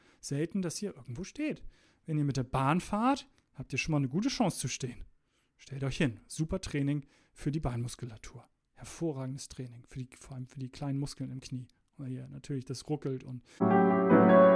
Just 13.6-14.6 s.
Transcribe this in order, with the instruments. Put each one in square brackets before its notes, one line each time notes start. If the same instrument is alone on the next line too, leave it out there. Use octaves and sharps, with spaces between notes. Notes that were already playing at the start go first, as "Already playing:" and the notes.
Already playing: [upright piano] A2 F#3 C#4 E4 G4
G4
G4
A2 F#3 C#4 E4 B4
C#5